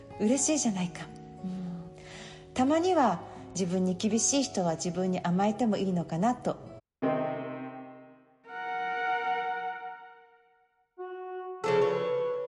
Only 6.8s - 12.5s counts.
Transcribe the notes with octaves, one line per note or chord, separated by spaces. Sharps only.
C3 D#3 C4
A#4 F#5
F#4
C#3 F3 D4 A4
B4 C#5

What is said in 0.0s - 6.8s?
嬉しいじゃないか。たまには自分に厳しい人は自分に甘えてもいいのかなと